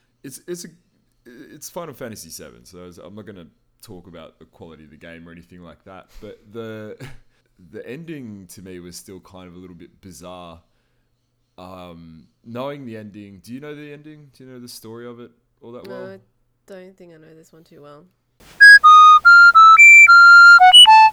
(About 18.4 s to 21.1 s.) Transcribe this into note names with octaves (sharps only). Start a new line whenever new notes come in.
G#6
D#6
F6
E6
D7
F6
F#5
F#7
A5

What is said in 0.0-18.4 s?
It's it's a it's Final Fantasy VII, so I'm not going to talk about the quality of the game or anything like that. But the the ending to me was still kind of a little bit bizarre. Um, knowing the ending, do you know the ending? Do you know the story of it all that well? No, I don't think I know this one too well.